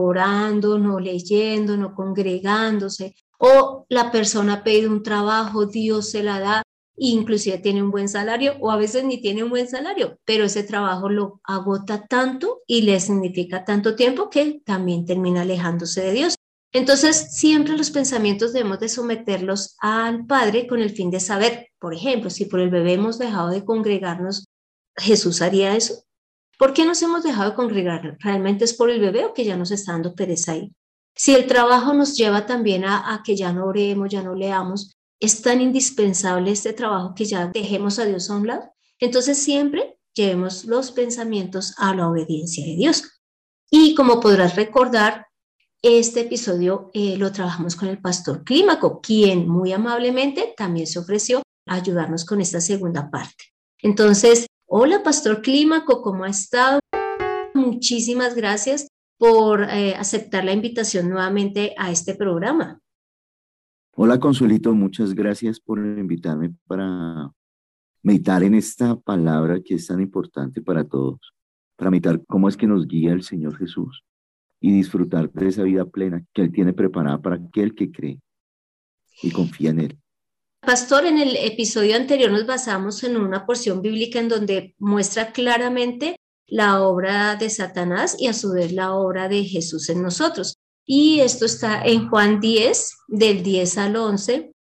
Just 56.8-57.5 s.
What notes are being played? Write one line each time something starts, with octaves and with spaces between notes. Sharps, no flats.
G4 A4
F#4 G#4